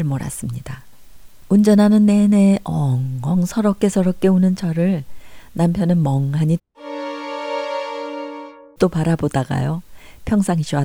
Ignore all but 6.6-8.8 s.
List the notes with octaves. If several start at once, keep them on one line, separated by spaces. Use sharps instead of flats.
D4 A#4 C#5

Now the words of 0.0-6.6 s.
몰았습니다. 운전하는 내내 엉엉 서럽게 서럽게 우는 저를 남편은 멍하니